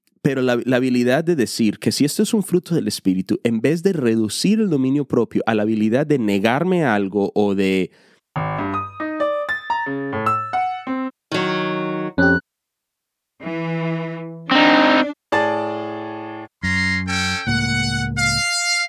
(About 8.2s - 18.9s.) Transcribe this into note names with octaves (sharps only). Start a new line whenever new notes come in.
G#1
G2
D#6
D#4
D5
A6
A#5
C#3
A2
E6
F#5
C4
D#3 F#3
F2 C#4 G4 F#6
E3
C4 D4 D#4
A2 G#4 D5 A5 A6
F#2 C#4 A#5 C6
C#4 A4 G5
C#2 A2 A#3 F#5
F5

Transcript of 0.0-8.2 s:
pero la, la habilidad de decir que si esto es un fruto del Espíritu, en vez de reducir el dominio propio a la habilidad de negarme algo o de,